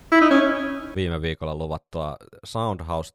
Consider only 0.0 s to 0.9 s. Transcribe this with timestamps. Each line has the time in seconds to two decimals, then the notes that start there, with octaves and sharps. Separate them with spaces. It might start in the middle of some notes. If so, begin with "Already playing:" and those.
0.12 E4
0.21 D#4
0.31 C#4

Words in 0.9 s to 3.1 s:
viime viikolla luvattua Soundhouse